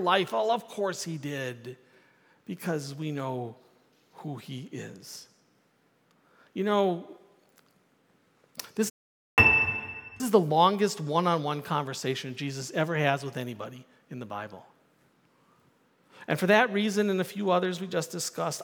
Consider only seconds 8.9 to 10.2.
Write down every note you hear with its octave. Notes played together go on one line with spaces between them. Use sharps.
E7